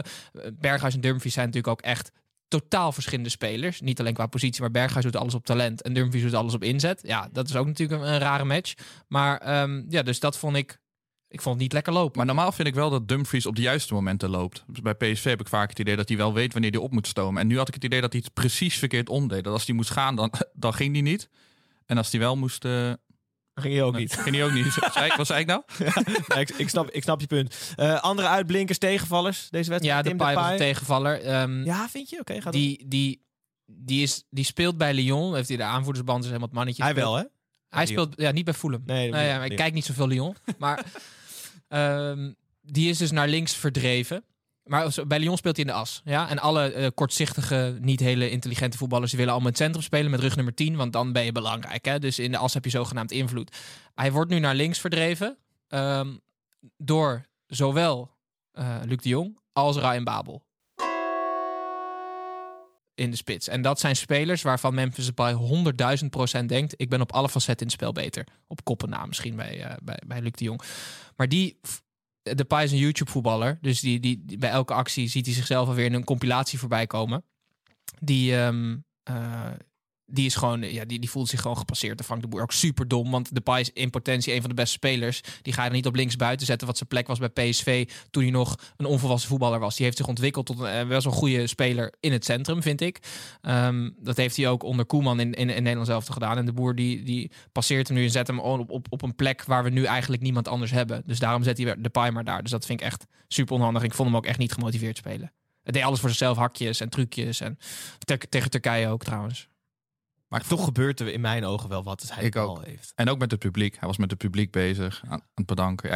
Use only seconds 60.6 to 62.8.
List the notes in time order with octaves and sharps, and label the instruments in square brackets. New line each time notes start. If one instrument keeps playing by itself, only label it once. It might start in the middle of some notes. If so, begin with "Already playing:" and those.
[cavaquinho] E4 C5 C#5 [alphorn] F#4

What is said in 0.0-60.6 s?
Eh, Berghuis en Dumfries zijn natuurlijk ook echt totaal verschillende spelers. Niet alleen qua positie, maar Berghuis doet alles op talent en Dumfries doet alles op inzet. Ja, dat is ook natuurlijk een, rare match. Maar ehm, ja, dus dat vond ik, ik vond het niet lekker lopen. Maar normaal vind ik wel dat Dumfries op de juiste momenten loopt. Dus bij PSV heb ik vaak het idee dat hij wel weet wanneer hij op moet stomen. En nu had ik het idee dat hij het precies verkeerd omdeed. Dat als hij moest gaan, dan, dan ging hij niet. En als hij wel moest, Ging je ook niet. ging hij ook niet. Zei Wat zei ik nou? Ja, ik, ik, snap, ik snap je punt. Eh, andere uitblinkers, tegenvallers deze wedstrijd? ja, de was een tegenvaller. Ehm, Ja, vind je? Oké, gaat die, die, die, is, die speelt bij Lyon. Heeft hij de aanvoerdersband, is helemaal het mannetje. Hij Speelt- wel, hè? Hij Lyon. speelt ja, niet bij Fulham. Nee, Nee, ja, maar ik kijk niet zoveel Lyon. Maar ehm, die is dus naar links verdreven. Maar bij Lyon speelt hij in de as. Ja? En alle eh, kortzichtige, niet hele intelligente voetballers... willen allemaal in het centrum spelen met rug nummer 10. Want dan ben je belangrijk. Hè? Dus in de as heb je zogenaamd invloed. Hij wordt nu naar links verdreven. ehm, door zowel eh, Luc de Jong als Ryan Babel